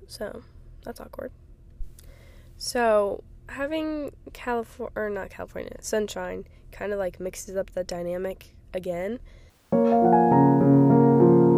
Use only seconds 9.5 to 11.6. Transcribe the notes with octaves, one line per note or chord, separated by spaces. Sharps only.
A#3 C#5
F5
F3 F#5
G#5
C#3 A#5
C#3
A#3
F3